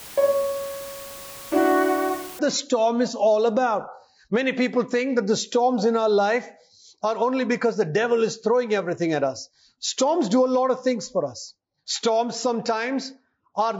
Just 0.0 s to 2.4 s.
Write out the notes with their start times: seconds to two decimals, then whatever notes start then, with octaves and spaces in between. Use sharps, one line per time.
0.17 C#5
1.52 D4 E4 F#4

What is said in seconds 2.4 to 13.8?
the storm is all about. Many people think that the storms in our life are only because the devil is throwing everything at us. Storms do a lot of things for us. Storms sometimes are